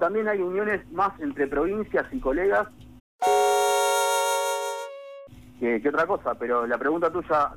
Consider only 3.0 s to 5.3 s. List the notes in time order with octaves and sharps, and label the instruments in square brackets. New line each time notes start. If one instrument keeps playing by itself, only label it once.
[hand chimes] G#4 F#5 [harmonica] A#4 [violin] C#5